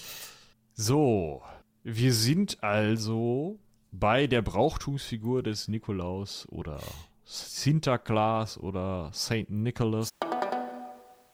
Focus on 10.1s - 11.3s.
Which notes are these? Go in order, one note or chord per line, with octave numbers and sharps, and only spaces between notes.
E3
B3
G3
B3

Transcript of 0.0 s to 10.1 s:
So, wir sind also bei der Brauchtumsfigur des Nikolaus oder Sinterklaas oder Saint Nicholas.